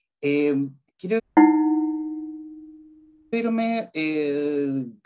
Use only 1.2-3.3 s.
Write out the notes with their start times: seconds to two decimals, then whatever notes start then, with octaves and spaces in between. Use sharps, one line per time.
1.37 D#4 E4 F#5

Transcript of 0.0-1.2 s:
Eh, quiero